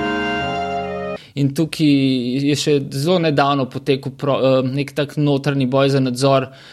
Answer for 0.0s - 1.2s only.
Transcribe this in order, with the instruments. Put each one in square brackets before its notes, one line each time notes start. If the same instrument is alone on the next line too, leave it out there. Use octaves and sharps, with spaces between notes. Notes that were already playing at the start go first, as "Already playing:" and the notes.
Already playing: [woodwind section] D#2 C#3 G#3 D#4 [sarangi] F5
[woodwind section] F2 C#3 F#3 C4
[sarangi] D#5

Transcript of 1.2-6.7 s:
In tukaj je še zelo nedavno potekel pro, uh, nek tak notrni boj za nadzor,